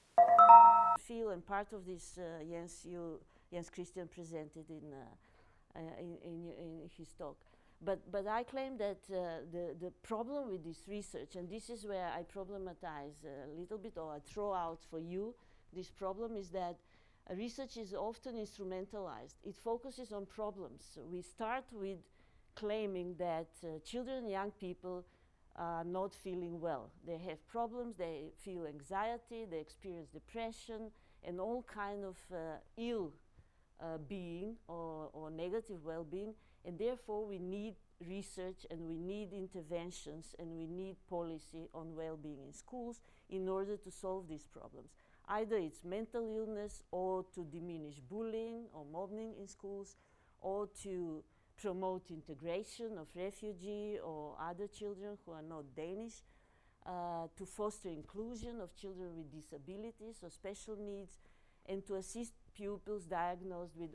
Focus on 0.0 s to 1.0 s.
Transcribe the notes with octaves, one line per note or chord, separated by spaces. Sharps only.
F5
F5
E6
A#5